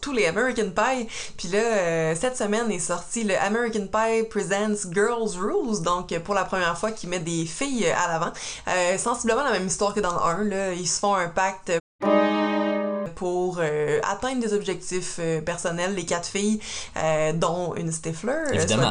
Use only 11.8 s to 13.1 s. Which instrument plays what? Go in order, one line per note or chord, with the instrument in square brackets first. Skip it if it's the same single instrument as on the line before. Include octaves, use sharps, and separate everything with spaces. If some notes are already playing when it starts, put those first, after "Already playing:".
[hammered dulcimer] G3 G#3 [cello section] D#4